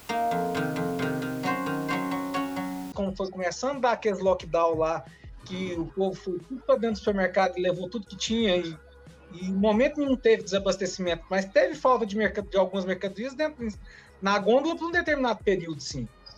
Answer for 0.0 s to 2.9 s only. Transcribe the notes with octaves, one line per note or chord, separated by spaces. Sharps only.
A#3 D#4
F2
C3 D#3
F2
C3 D#3
D#3
F#3 C#4 F#4 C5
D#3
F#3 C#4 F#4 C5
F#3
C#4 F#4 C#5
F#3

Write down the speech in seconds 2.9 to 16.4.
como foi começando a dar aqueles lockdown lá, que o povo foi tudo para dentro do supermercado e levou tudo que tinha, e, e no momento não teve desabastecimento, mas teve falta de, mercado, de algumas mercadorias dentro, na gôndola por um determinado período, sim.